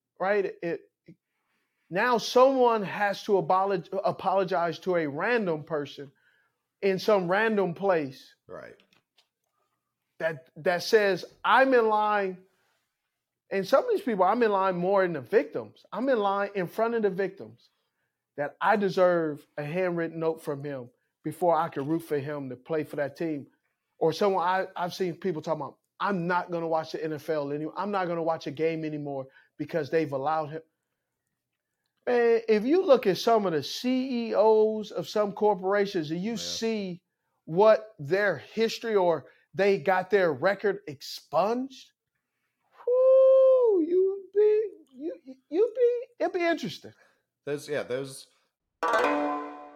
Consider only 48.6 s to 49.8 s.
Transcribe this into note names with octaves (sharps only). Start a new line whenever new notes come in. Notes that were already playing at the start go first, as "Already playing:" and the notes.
E3
A#3
A3
B2
D3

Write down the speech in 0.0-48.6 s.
right? It now someone has to apologize, apologize to a random person in some random place. Right. That that says I'm in line and some of these people I'm in line more in the victims. I'm in line in front of the victims that I deserve a handwritten note from him before I can root for him to play for that team. Or someone I, I've seen people talking about, I'm not gonna watch the NFL anymore. I'm not gonna watch a game anymore because they've allowed him. Man, if you look at some of the CEOs of some corporations and you yeah. see what their history or they got their record expunged, whoo, you would be you you be it'd be interesting. There's yeah, there's